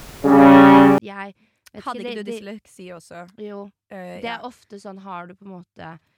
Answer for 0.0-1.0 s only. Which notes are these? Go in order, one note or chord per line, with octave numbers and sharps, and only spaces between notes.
C#3 G3